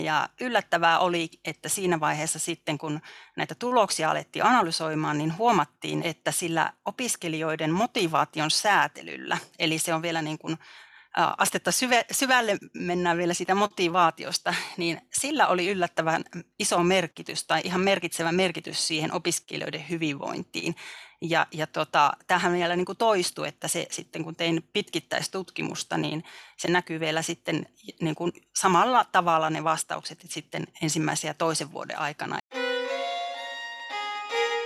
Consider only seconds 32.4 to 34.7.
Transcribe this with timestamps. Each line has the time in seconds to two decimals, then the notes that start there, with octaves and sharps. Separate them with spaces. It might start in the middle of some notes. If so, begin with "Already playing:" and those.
32.51 C4 B4
32.86 C#5 F5
33.35 A#5
33.89 G#4
34.29 G#4 A#4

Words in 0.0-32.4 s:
Ja yllättävää oli, että siinä vaiheessa sitten kun näitä tuloksia alettiin analysoimaan, niin huomattiin, että sillä opiskelijoiden motivaation säätelyllä, eli se on vielä niin kuin astetta syve, syvälle mennään vielä sitä motivaatiosta, niin sillä oli yllättävän iso merkitys tai ihan merkitsevä merkitys siihen opiskelijoiden hyvinvointiin. Ja, ja tota, tämähän vielä niin kuin toistui, että se sitten kun tein pitkittäistutkimusta, niin se näkyy vielä sitten niin kuin samalla tavalla ne vastaukset että sitten ensimmäisen ja toisen vuoden aikana.